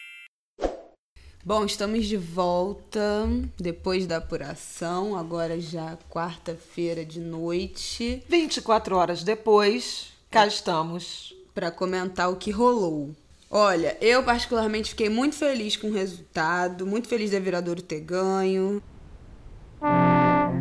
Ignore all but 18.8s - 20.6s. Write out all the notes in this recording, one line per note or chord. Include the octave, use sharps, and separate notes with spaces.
C3 F3 D4